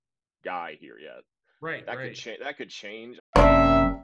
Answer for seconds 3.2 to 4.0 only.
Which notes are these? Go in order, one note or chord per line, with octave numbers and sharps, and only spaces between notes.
G1 F#2 C3 A#3 D4 E5